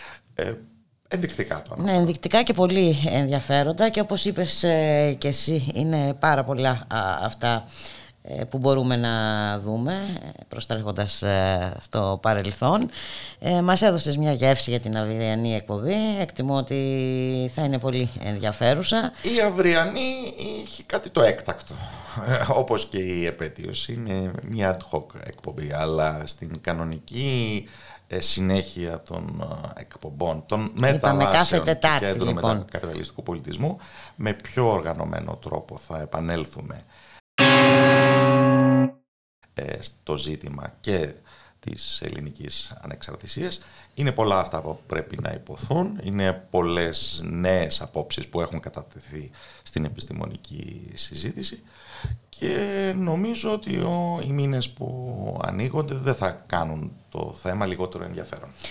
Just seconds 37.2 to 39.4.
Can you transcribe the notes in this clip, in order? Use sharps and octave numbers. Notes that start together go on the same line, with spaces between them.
C3 C#4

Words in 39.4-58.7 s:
στο ζήτημα και της ελληνικής ανεξαρτησίας. Είναι πολλά αυτά που πρέπει να υποθούν, είναι πολλές νέες απόψεις που έχουν κατατεθεί στην επιστημονική συζήτηση και νομίζω ότι ο, οι μήνες που ανοίγονται δεν θα κάνουν το θέμα λιγότερο ενδιαφέρον.